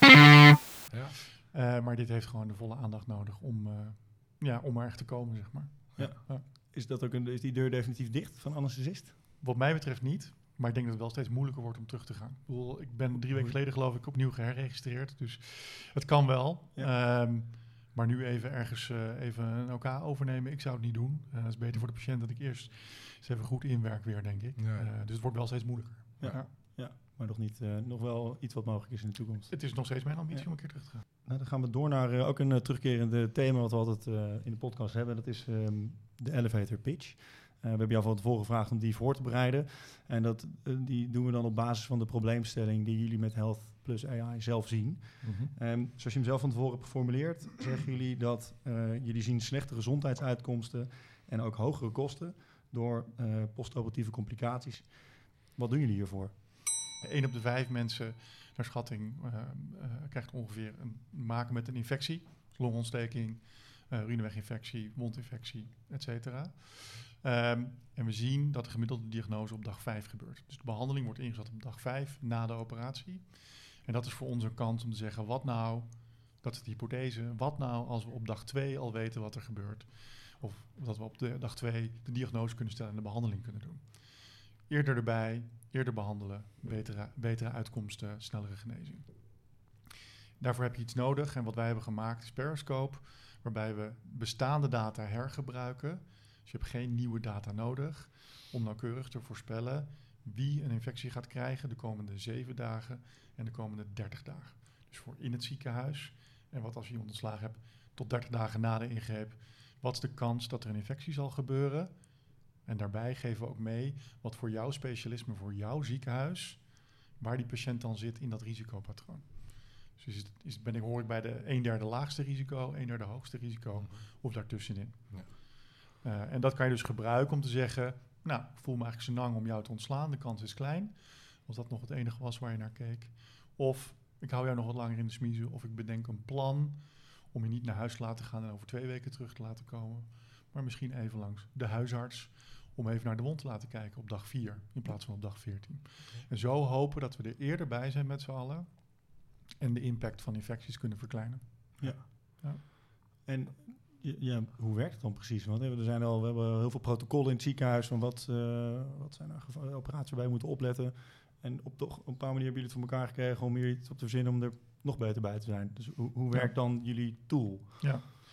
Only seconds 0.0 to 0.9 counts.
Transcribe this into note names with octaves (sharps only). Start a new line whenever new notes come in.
C#4
C4
D3